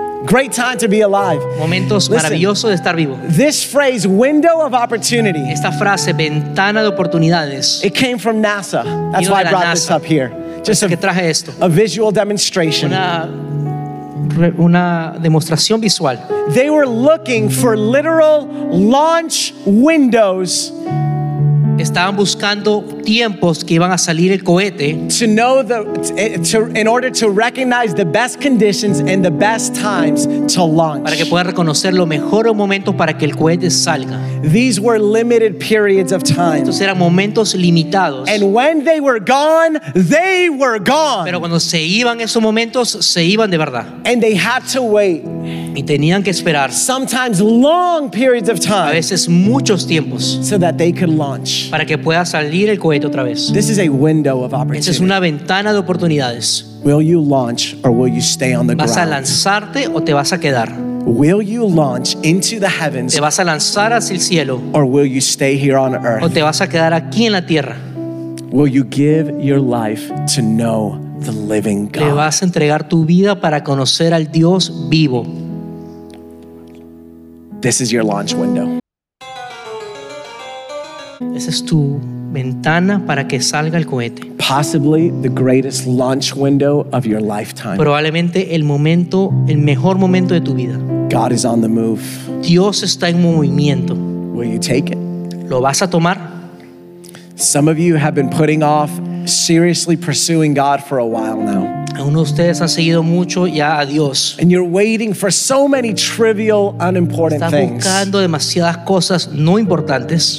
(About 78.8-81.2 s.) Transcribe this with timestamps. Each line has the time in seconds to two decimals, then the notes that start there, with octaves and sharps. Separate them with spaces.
79.21 C4 C5
79.36 B3 B4
79.50 A#3 A#4
79.65 A3 A4
79.80 G#3 G#4
79.95 C#4 C#5
80.10 D4 D5
80.24 A#3 A#4
80.39 C4 C5
80.69 D4 D5
80.84 D#4 D#5
80.99 C#4 C#5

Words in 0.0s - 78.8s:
Great time to be alive. Momentos Listen. maravillosos de estar vivo. This phrase, window of opportunity, Esta frase, ventana de oportunidades, it came from NASA. That's why I brought this up here. Just que a, traje esto. a visual demonstration. Una, una demostración visual. They were looking for literal launch windows Estaban buscando tiempos que iban a salir el cohete to know the to, in order to recognize the best conditions and the best times to launch. para que puedan reconocer los mejores momentos para que el cohete salga. These were limited periods of time. Estos eran momentos limitados. And when they were gone, they were gone. Pero cuando se iban esos momentos, se iban de verdad. And they had to wait Y tenían que esperar sometimes long periods of time. a veces muchos tiempos so that they could launch. para que pueda salir el cohete otra vez. This is a window of opportunity. Esta es una ventana de oportunidades. Will you launch or will you stay on the ground? ¿Vas a lanzarte o te vas a quedar? Will you launch into the heavens ¿Te vas a lanzar hacia el cielo or will you stay here on earth? o te vas a quedar aquí en la tierra? Will you give your life to know the living Te God? vas a entregar tu vida para conocer al Dios vivo. This is your launch window.